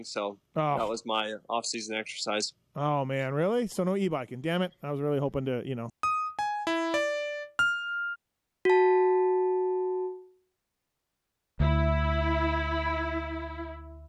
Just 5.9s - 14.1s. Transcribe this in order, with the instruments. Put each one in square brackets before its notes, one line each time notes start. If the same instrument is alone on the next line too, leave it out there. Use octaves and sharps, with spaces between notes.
[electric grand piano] D#6
G#5
E4
D5
F6
[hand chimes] F#4 A5
[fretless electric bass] D2 [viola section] E4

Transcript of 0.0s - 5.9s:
So Oh. that was my off season exercise. Oh man, really? So no e-biking? Damn it! I was really hoping to, you know.